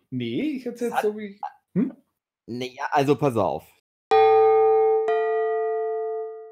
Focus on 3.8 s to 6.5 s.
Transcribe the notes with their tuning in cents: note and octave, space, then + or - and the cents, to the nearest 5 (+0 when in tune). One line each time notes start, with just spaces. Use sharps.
A4 +0 G5 -10
A4 +0 F5 +0